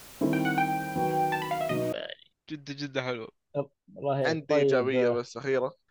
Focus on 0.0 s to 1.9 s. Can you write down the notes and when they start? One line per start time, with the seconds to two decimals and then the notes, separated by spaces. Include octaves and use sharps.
0.21 D#3 G3 C4 E4 A4
0.33 G5
0.45 F#5
0.58 G5
0.95 D#3 F#3 B3
1.32 A5
1.42 B5
1.51 F5
1.61 E5
1.69 B2 F#3 B3 D#4 D#5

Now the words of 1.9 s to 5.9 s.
يعني جدا جدا حلو رهيب عندي طيب، إيجابية آه، بس أخيرة.